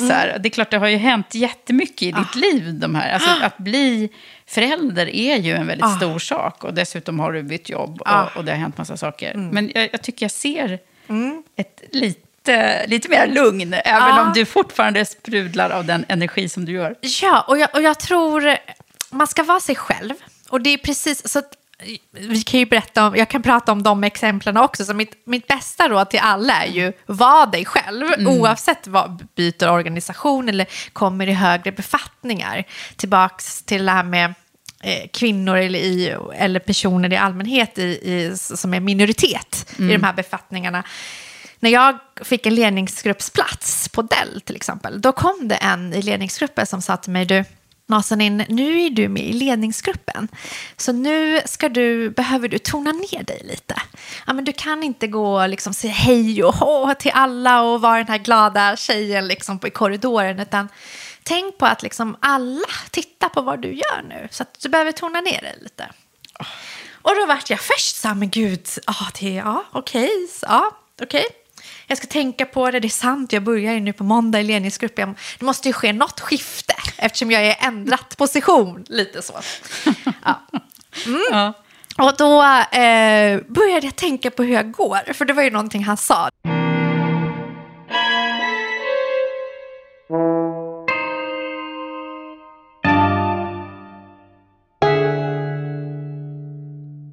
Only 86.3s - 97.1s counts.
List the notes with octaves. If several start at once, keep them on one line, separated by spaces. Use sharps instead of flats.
C3 E3 A#3 D4
A#3 B5 G#6
A4 B6
C5 C#5
E3
D#4 C5
G2 F4 D#5 A5 D6
D3 G#4 E5 F#5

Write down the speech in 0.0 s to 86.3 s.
Så här. Det är klart, det har ju hänt jättemycket i ditt liv. De här. Alltså, att bli förälder är ju en väldigt Ah. stor sak. Och dessutom har du bytt jobb Ah. och, och det har hänt massa saker. Mm. Men jag, jag tycker jag ser ett lite, lite mer lugn, även Ja. om du fortfarande sprudlar av den energi som du gör. Ja, och jag, och jag tror man ska vara sig själv. Och det är precis så att vi kan ju berätta om, jag kan prata om de exemplen också. Så mitt, mitt bästa råd till alla är ju, var dig själv. Oavsett vad byter organisation eller kommer i högre befattningar. Tillbaks till det här med kvinnor eller, i, eller personer i allmänhet i, i, som är minoritet i de här befattningarna. När jag fick en ledningsgruppsplats på Dell till exempel, då kom det en i ledningsgruppen som sa till mig, du, Nazanin, nu är du med i ledningsgruppen. Så nu ska du, behöver du tona ner dig lite. Ja, men du kan inte gå och liksom säga hej och hå till alla och vara den här glada tjejen liksom på, i korridoren. Utan tänk på att liksom alla tittar på vad du gör nu. Så att du behöver tona ner dig lite. Och då vart jag först så här, men gud, ah, det, ja, okej, ja, okej. Jag ska tänka på det, det är sant, jag börjar ju nu på måndag i ledningsgruppen. Det måste ju ske något skifte eftersom jag är ändrat position, lite så. Ja. Mm. Och då eh, började jag tänka på hur jag går, för det var ju någonting han sa,